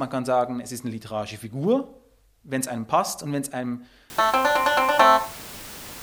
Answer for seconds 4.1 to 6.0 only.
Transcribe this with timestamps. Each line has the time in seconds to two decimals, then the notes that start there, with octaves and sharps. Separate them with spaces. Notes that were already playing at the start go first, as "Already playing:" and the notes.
4.18 A3
4.34 C4
4.45 D4
4.55 C4
4.66 D4
4.77 C4
4.89 D4
4.99 A3 C4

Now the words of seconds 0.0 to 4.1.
man kann sagen, es ist eine literarische Figur, wenn es einem passt. Und wenn es einem